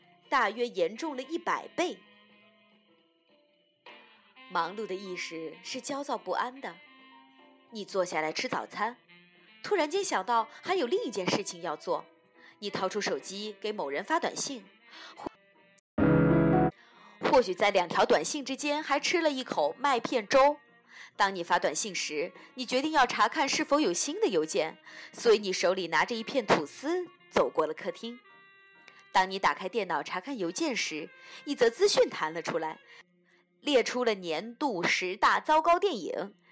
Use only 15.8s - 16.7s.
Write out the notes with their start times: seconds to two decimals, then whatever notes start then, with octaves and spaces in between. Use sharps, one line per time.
15.98 C#2 C#3 E3 D#4
16.30 E4
16.53 F#4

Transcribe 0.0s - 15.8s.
大约严重了一百倍。忙碌的意识是焦躁不安的。你坐下来吃早餐。突然间想到还有另一件事情要做，你掏出手机给某人发短信，或